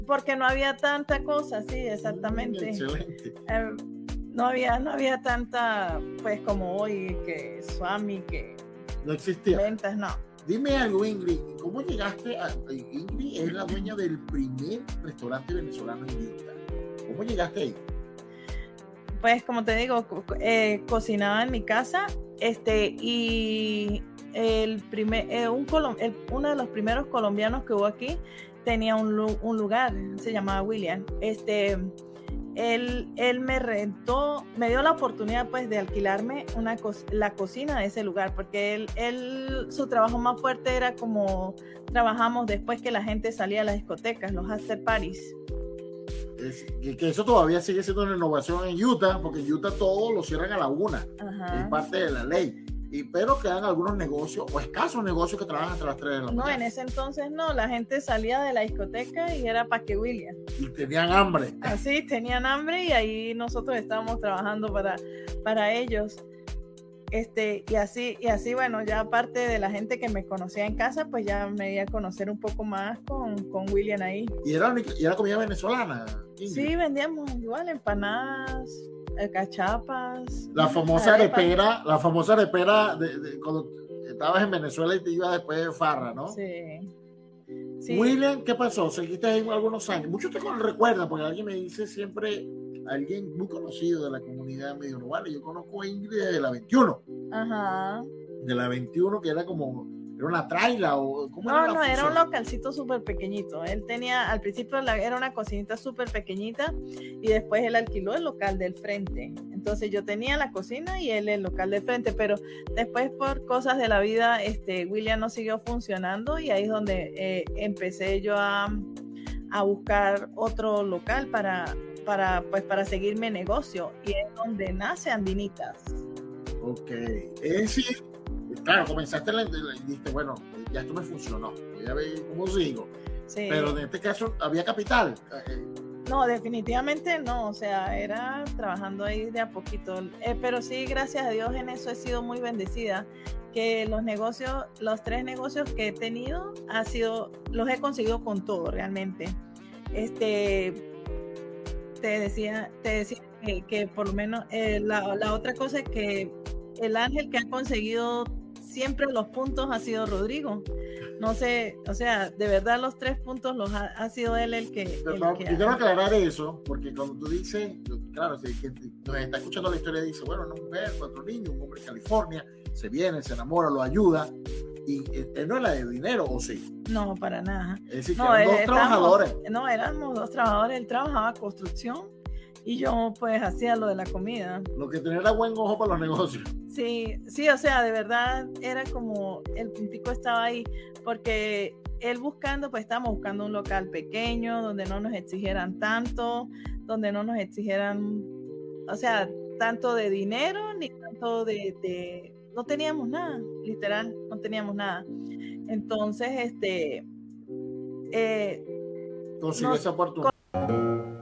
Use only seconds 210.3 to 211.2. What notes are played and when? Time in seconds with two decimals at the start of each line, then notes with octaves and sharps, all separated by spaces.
210.54 F#2
210.61 C#3
210.69 A#2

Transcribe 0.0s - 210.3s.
Porque no había tanta cosa, sí, exactamente. excelente. Eh, no había, no había tanta, pues como hoy, que Swami, que no existía. Ventas, no. Dime algo, Ingrid, ¿cómo llegaste a... Ingrid es la dueña del primer restaurante venezolano en Utah. ¿Cómo llegaste ahí? Pues como te digo, eh, cocinaba en mi casa este, y el primer, eh, un uno de los primeros colombianos que hubo aquí tenía un, un, lugar, se llamaba William. Este, él, él me rentó, me dio la oportunidad pues de alquilarme una la cocina de ese lugar, porque él, él, su trabajo más fuerte era como trabajamos después que la gente salía a las discotecas, los after parties. que eso todavía sigue siendo una innovación en Utah, porque en Utah todo lo cierran a la una, es parte de la ley y pero quedan algunos negocios o escasos negocios que trabajan hasta las 3 de la mañana. No, en ese entonces no, la gente salía de la discoteca y era para que William. Y tenían hambre. Así, tenían hambre y ahí nosotros estábamos trabajando para, para ellos. Este, y así, y así, bueno, ya aparte de la gente que me conocía en casa, pues ya me iba a conocer un poco más con, con William ahí. ¿Y era, ¿Y era comida venezolana? Sí, vendíamos igual empanadas, cachapas. La famosa arepera, la famosa arepera de, cuando estabas en Venezuela y te ibas después de Farra, ¿no? Sí. William, ¿qué pasó? Seguiste ahí algunos años. Muchos te recuerdan, porque alguien me dice siempre, alguien muy conocido de la comunidad me dijo, vale, yo conozco a Ingrid de la 21. Ajá. De la 21, que era como ¿Era una traila o cómo No, no, era un localcito súper pequeñito. Él tenía, al principio era una cocinita súper pequeñita y después él alquiló el local del frente. Entonces yo tenía la cocina y él el local del frente, pero después por cosas de la vida, este, William no siguió funcionando y ahí es donde eh, empecé yo a, a, buscar otro local para, para, pues, para seguir mi negocio y es donde nace Andinitas. Ok, es decir, claro, comenzaste y dijiste, bueno, ya esto me funcionó, voy a ver cómo sigo. Pero en este caso, ¿había capital? No, definitivamente no, o sea, era trabajando ahí de a poquito. Eh, pero sí, gracias a Dios en eso he sido muy bendecida, que los negocios, los tres negocios que he tenido, ha sido, los he conseguido con todo realmente. Este, te decía, te decía que, por lo menos eh, la, la otra cosa es que el ángel que ha conseguido siempre los puntos ha sido Rodrigo. No sé, o sea, de verdad los tres puntos los ha, sido él el que. yo quiero aclarar eso, porque cuando tú dices, claro, si que nos está escuchando la historia, dice, bueno, una mujer, cuatro niños, un hombre en California, se viene, se enamora, lo ayuda, y eh, él no era de dinero, ¿o sí? No, para nada. Es decir, que eran dos trabajadores. No, éramos dos trabajadores, él trabajaba construcción y yo pues hacía lo de la comida. Lo que tenía era buen ojo para los negocios. Sí, sí, o sea, de verdad era como el puntico estaba ahí, porque él buscando, pues estábamos buscando un local pequeño, donde no nos exigieran tanto, donde no nos exigieran, o sea, tanto de dinero ni tanto de, no teníamos nada, literal, no teníamos nada. Entonces, este, eh, consiguió esa oportunidad.